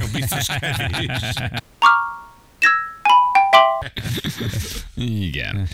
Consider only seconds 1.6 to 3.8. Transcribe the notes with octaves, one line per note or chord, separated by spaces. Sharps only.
A#5 C#6 D6 F6
E6 G#6 A#6 E7
G#5 B5
G5
E5 G5 C6 D6 F#7